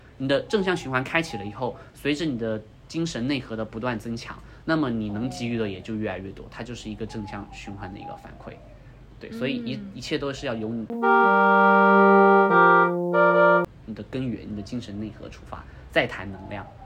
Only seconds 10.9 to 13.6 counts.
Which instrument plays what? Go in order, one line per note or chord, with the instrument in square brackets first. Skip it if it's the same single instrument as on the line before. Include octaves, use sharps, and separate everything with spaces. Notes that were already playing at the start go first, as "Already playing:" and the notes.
Already playing: [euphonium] A#3
[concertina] G4 A#4
[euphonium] G3
[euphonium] F3 [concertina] G4 A#4
[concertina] A#4 D5
A#4 D5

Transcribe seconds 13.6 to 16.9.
你的根源、你的精神内核出发，再谈能量。